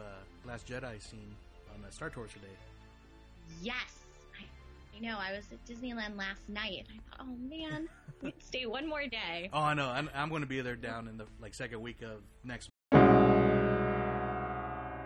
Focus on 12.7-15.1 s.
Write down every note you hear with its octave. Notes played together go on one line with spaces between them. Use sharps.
C2 B2 G#3 C#4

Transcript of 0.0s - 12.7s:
uh, Last Jedi scene on uh, Star Tours today. Yes. I, know. I was at Disneyland last night. and I thought, oh man, we could stay one more day. Oh, I know. I'm, I'm going to be there down in the like second week of next